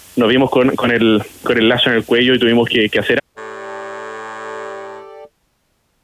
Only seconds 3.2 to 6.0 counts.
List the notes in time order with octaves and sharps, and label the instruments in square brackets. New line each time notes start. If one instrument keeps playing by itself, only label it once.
[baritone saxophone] A2 [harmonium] G4 A4 D5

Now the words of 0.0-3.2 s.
Nos vimos con, con, el, con el lazo en el cuello y tuvimos que, hacer